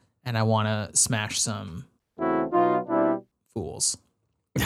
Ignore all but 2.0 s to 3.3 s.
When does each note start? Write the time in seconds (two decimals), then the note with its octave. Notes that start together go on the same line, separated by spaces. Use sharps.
2.17 E2 C#3 E3 A3 C4 E4 F#4
2.52 B2 F#3 B3 D#4 F4
2.87 B2 G3 C4 D4 E4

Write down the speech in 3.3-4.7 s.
fools.